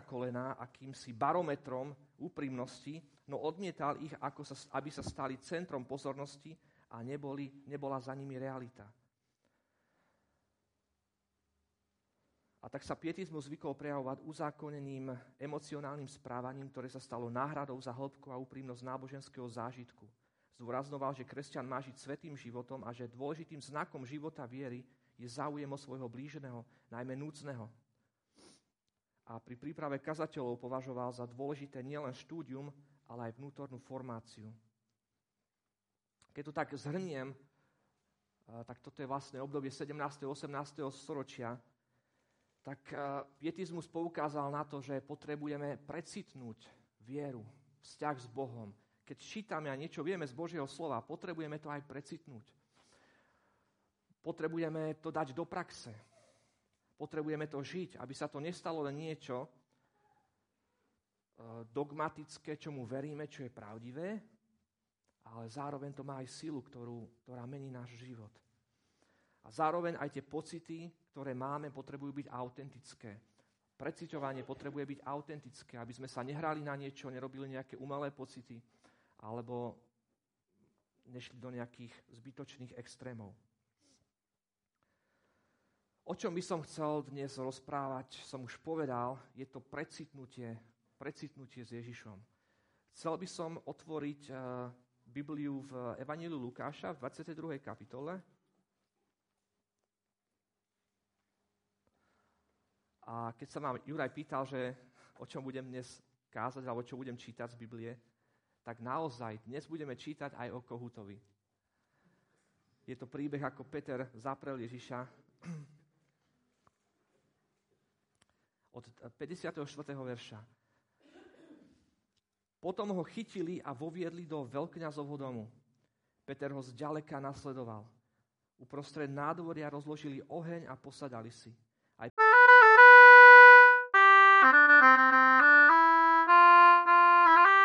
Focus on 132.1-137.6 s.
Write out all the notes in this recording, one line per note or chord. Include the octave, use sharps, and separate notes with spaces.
A4
B4
B4
A4
B4
G4
C4
D4
D4
C4
C4
C4
D4
E4
F4
F4
E4
F4
G4